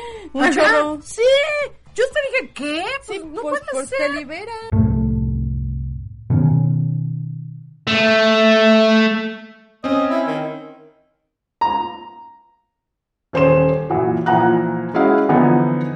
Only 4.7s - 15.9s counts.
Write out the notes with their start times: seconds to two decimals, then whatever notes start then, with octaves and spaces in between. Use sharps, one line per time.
4.72 C2 F#2 A2 A3
6.30 B2 D#3 C#4
7.87 A3
9.84 C4 C#4 D#5
10.10 E4
10.26 D#3
11.61 A#5
13.33 D#1 C#4 C5 C#5 C6 E7
13.89 A#2 E3 F#3
14.26 A#2 E3 F3 A#5 F#6
14.94 G#3 C#4 E4 F#4 D#5 F5
15.29 D3 E3 F3 B3 D4 D#4